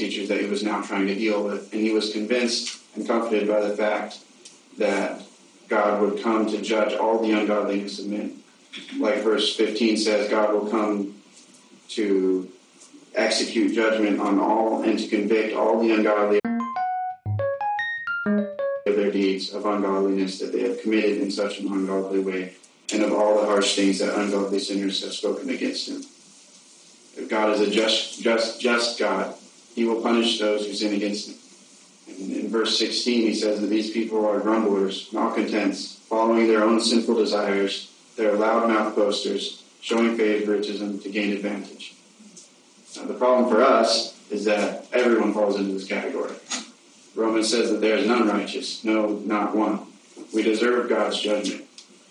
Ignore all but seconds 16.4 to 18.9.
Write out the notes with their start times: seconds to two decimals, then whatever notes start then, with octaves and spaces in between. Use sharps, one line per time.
16.45 A#3
16.60 C6
16.76 F#5
17.26 G#2
17.39 C#5
17.61 G#5
17.79 A#6
18.07 F6
18.26 G#3
18.38 D5
18.59 C#5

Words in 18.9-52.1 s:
of their deeds of ungodliness that they have committed in such an ungodly way, and of all the harsh things that ungodly sinners have spoken against him. If God is a just, just, just God, he will punish those who sin against him. And in verse 16, he says that these people are grumblers, malcontents, following their own sinful desires. They're loudmouth boasters, showing favoritism to gain advantage. Now, the problem for us is that everyone falls into this category. Romans says that there is none righteous, no, not one. We deserve God's judgment.